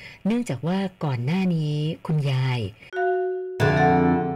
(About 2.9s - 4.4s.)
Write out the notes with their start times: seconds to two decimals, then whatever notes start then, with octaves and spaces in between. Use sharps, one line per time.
2.93 F#4 F5
3.60 F2 D3 G#4 E5
3.77 A4 F#5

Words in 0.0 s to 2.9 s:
เนื่องจากว่าก่อนหน้านี้คุณยาย